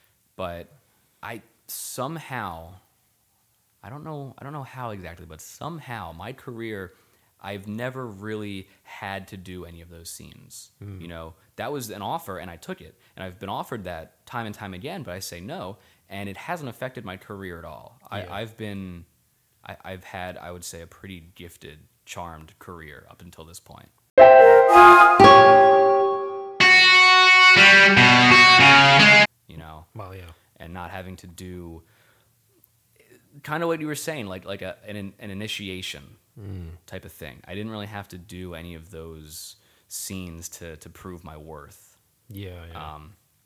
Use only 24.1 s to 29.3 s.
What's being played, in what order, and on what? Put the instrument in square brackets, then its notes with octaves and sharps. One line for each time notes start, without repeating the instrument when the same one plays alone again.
[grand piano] C5 E5 G5
[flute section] A#4
F4 G#5 D#6
[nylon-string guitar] G4 C#5
[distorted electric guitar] F#4
G3
B2
F#4
C#3
G#3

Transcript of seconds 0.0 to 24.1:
But I somehow, I don't know, I don't know how exactly, but somehow my career, I've never really had to do any of those scenes. Hmm. You know, that was an offer, and I took it, and I've been offered that time and time again, but I say no, and it hasn't affected my career at all. Yeah. I, I've been, I, I've had, I would say, a pretty gifted, charmed career up until this point.